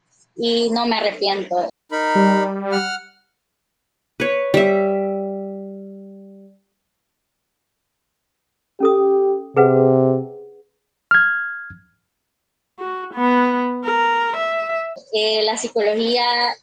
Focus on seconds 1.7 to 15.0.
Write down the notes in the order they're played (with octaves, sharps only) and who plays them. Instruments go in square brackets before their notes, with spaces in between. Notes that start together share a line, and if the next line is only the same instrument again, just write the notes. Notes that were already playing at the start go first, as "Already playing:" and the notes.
[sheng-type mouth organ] D#4 A#4 B5
[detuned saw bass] G3
[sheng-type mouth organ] F#5 F6
[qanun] B4 C#5
G3 E5
[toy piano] C#4 A4 D#6 [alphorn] G4
[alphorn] C3 [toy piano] G#4 B4 F#5
[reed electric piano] F6 G#6
[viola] F#4
B3
A#4
E5